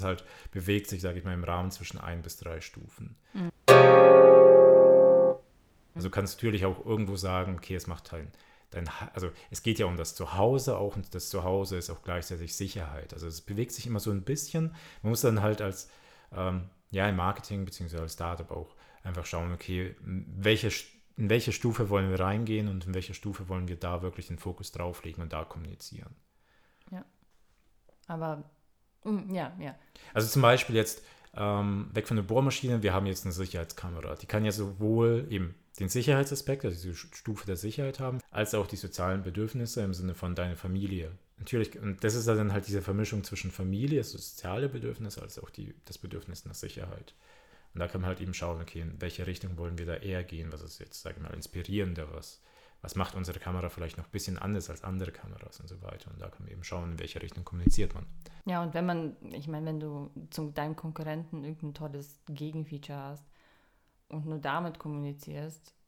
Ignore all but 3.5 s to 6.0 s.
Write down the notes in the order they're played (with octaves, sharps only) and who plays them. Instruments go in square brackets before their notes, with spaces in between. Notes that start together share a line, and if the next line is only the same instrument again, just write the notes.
[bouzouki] C3 F3 G#3 C#4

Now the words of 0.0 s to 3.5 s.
halt, bewegt sich, sage ich mal, im Rahmen zwischen ein bis drei Stufen. Mhm.